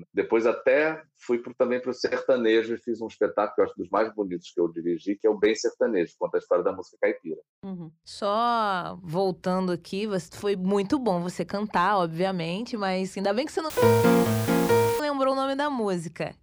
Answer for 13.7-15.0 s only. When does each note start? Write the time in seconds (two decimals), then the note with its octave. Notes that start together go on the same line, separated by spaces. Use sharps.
13.77 B4
13.82 A2 A#4
14.04 F3 A#3 C#4
14.26 A2
14.48 F3 A#3 C#4
14.69 A2 A#4